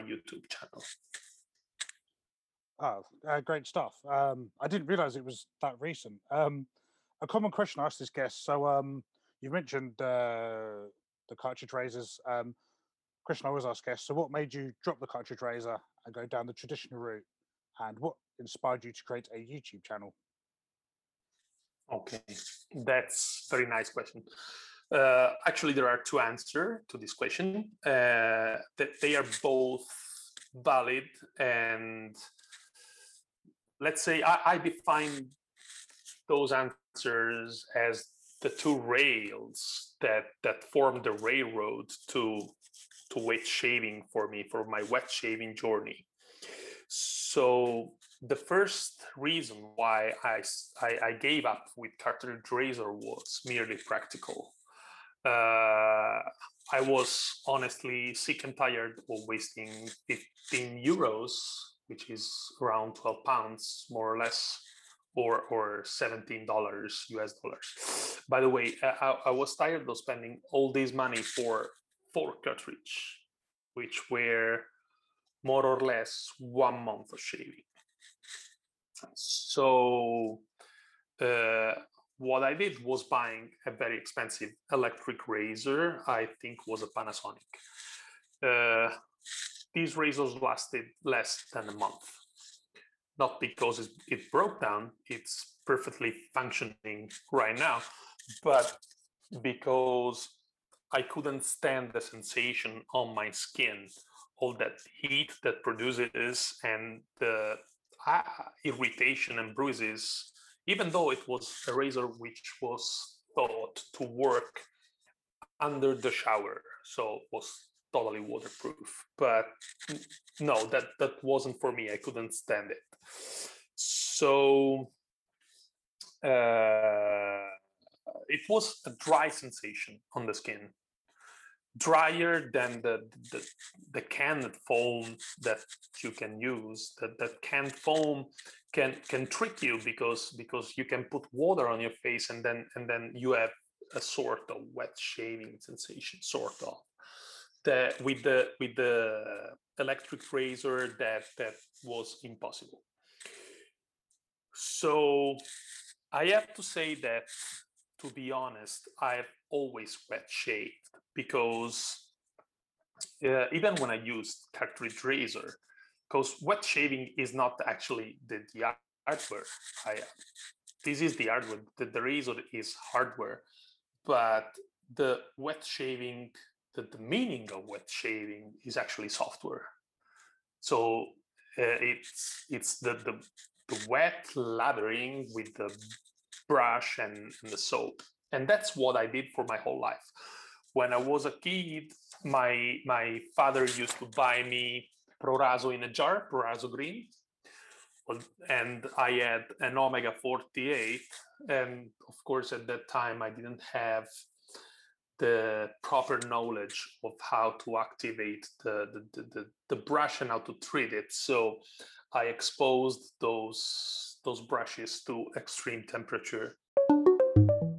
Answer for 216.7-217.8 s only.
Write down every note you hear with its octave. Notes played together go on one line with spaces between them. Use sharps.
C#5
D4
F#4
C5
G#2
D5
E3